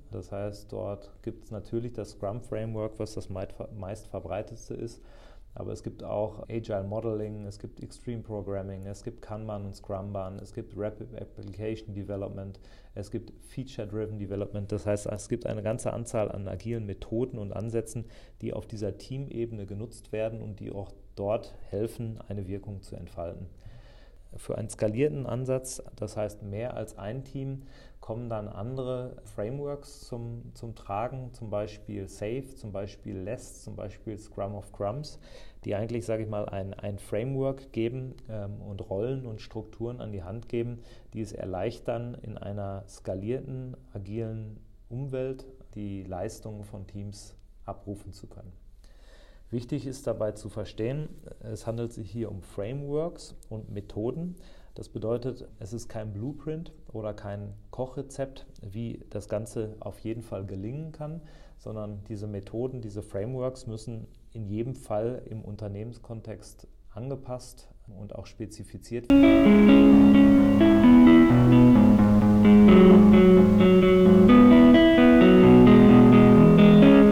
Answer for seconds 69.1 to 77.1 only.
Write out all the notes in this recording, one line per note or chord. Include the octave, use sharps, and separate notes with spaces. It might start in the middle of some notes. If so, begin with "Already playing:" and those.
Already playing: C#4
E4
G#3
C#4
G#2
C#4
G#2
E4
B3
E4
B2
B3
G#2
G#2
G#2
G#3
F#3
G#2
F#3
G#2
F#3
F#3
G#2
B3
E4
E4
B3
F#3
B2
G#3
B2
G#3
E2
G#3
C#4